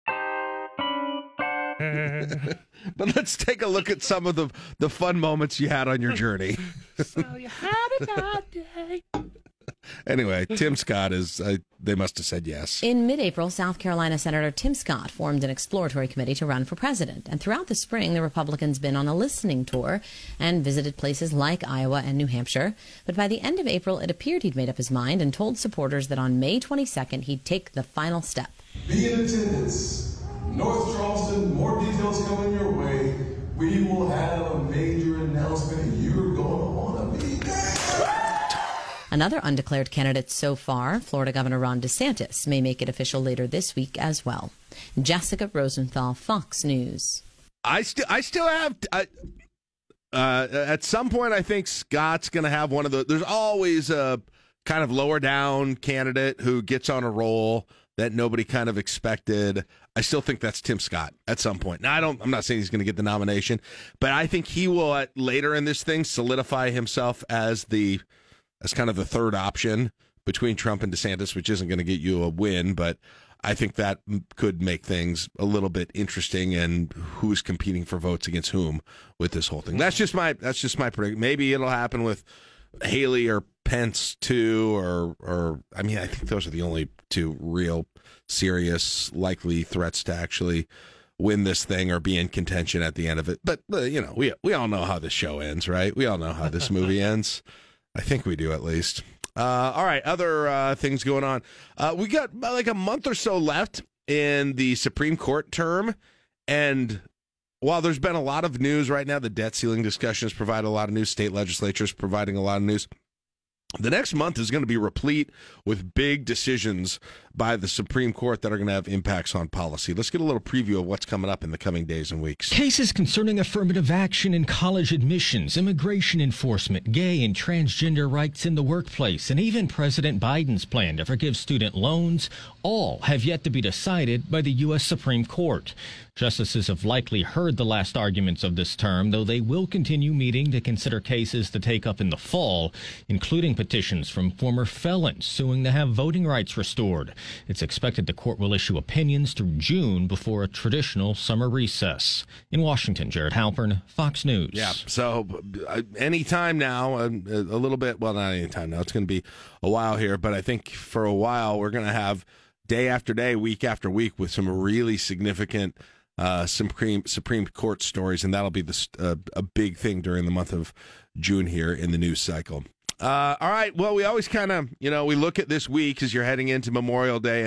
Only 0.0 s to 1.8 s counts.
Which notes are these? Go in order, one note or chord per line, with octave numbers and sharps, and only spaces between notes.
D#4 G4 C5 A5
C#4 D4 B5
D4 C5 F#5 A5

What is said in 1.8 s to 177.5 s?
But let's take a look at some of the the fun moments you had on your journey. so you had a bad day. Anyway, Tim Scott is. Uh, they must have said yes. In mid April, South Carolina Senator Tim Scott formed an exploratory committee to run for president. And throughout the spring, the Republicans been on a listening tour and visited places like Iowa and New Hampshire. But by the end of April, it appeared he'd made up his mind and told supporters that on May 22nd, he'd take the final step. Be in attendance. North Charleston, more details coming your way. We will have a major announcement and you're going to want to be there. Another undeclared candidate so far, Florida Governor Ron DeSantis, may make it official later this week as well. Jessica Rosenthal, Fox News. I still I still have. Uh, at some point, I think Scott's going to have one of the. There's always a kind of lower down candidate who gets on a roll that nobody kind of expected. I still think that's Tim Scott at some point. Now, I don't. I'm not saying he's going to get the nomination, but I think he will at, later in this thing solidify himself as the as kind of the third option between Trump and DeSantis, which isn't going to get you a win, but I think that could make things a little bit interesting and who's competing for votes against whom with this whole thing. That's just my that's just my prediction. Maybe it'll happen with Haley or Pence too, or or I mean I think those are the only two real serious likely threats to actually win this thing or be in contention at the end of it. But you know, we we all know how this show ends, right? We all know how this movie ends. I think we do at least. Uh, all right, other uh, things going on. Uh, we got like a month or so left in the Supreme Court term, and while there's been a lot of news right now, the debt ceiling discussions provide a lot of news. State legislatures providing a lot of news. The next month is going to be replete with big decisions by the Supreme Court that are going to have impacts on policy. Let's get a little preview of what's coming up in the coming days and weeks. Cases concerning affirmative action in college admissions, immigration enforcement, gay and transgender rights in the workplace, and even President Biden's plan to forgive student loans all have yet to be decided by the U.S. Supreme Court. Justices have likely heard the last arguments of this term, though they will continue meeting to consider cases to take up in the fall, including petitions from former felons suing to have voting rights restored. It's expected the court will issue opinions through June before a traditional summer recess. In Washington, Jared Halpern, Fox News. Yeah. So uh, anytime now, uh, a little bit, well, not anytime now, it's going to be a while here, but I think for a while we're going to have day after day, week after week with some really significant uh, Supreme Supreme Court stories, and that'll be the, uh, a big thing during the month of June here in the news cycle. Uh, all right. Well, we always kind of, you know, we look at this week as you're heading into Memorial Day.